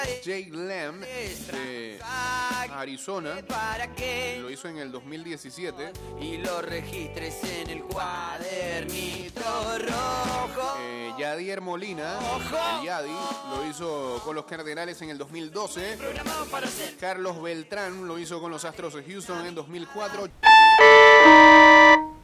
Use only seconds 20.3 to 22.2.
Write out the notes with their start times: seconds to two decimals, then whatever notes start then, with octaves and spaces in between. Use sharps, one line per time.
20.45 A5
20.81 A4 D5 B5
21.22 D#4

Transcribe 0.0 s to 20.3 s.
Jake Lamb de Arizona, lo hizo en el 2017. y lo registres en el cuadernito rojo. Eh, Yadier Molina, el Yadi, lo hizo con los Cardenales en el 2012. Programado para ser Carlos Beltrán lo hizo con los Astros de Houston en 2004.